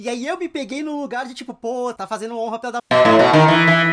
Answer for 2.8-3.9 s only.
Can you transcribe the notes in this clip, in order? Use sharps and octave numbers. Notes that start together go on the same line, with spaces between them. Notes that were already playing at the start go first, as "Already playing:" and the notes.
B2
A2
B2
D#3
E3
E3